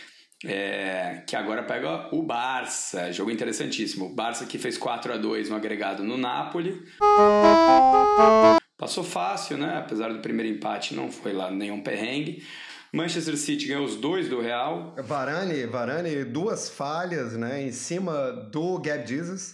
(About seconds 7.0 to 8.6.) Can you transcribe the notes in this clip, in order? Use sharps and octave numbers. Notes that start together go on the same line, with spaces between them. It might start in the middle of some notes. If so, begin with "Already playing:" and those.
Already playing: G#4
G#3
E4
C4
G#4
A3
E4